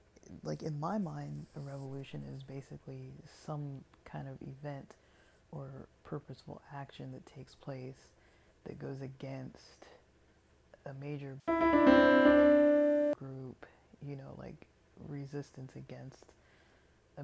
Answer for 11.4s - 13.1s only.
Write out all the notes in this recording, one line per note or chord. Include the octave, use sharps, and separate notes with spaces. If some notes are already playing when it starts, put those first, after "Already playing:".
E4
E4
D4
C4
D4